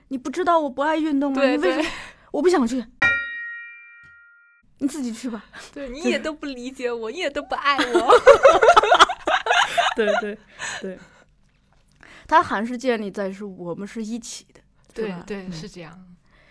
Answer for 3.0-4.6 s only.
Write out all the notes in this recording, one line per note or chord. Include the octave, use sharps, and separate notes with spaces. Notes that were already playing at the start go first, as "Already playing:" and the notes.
F6 A#6 D7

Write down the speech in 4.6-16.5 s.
你自己去吧。对，你也都不理解我，你也都不爱我。对 对对，它还是建立在是我们是一起的，吧对对，嗯是这样。